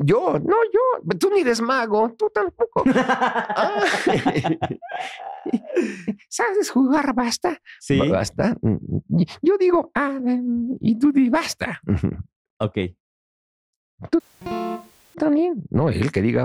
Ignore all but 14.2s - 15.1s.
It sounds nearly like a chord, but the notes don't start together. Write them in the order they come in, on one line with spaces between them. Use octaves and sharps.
F#3 F4 A3